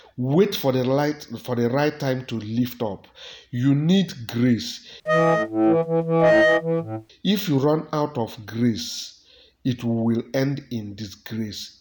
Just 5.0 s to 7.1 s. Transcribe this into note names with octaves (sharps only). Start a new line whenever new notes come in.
E3 D#5
A2
A2
E3
E3
E3
A2 D#5
E3
E3
A2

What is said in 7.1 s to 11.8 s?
If you run out of grace, it will end in disgrace.